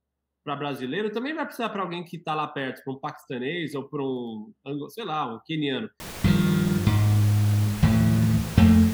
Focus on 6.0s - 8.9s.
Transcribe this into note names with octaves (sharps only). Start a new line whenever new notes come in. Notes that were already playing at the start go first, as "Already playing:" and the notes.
G2 D#3 F3
G#2
D#2 A2 E3 F3
F2 A3 A#3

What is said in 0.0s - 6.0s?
para brasileiro, também vai precisar para alguém que está lá perto, para um paquistanês ou para um, sei lá, um queniano.